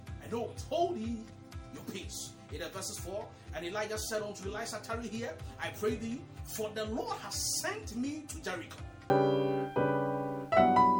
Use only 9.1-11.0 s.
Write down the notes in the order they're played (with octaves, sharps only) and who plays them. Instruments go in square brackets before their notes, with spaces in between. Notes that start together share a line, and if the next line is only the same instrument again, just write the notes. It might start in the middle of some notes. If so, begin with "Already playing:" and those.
Already playing: [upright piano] C#3 G3 D4 G4 B4 [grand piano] G5
[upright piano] C#3 G3 D4 G4 B4
[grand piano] E5
[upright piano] G2 F#3 B3 E4 [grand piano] F#5
[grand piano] B5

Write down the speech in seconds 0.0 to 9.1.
I know it. Hold ye your peace. In the verses 4, and Elijah said unto Elisha, Tarry here, I pray thee, for the Lord has sent me to Jericho.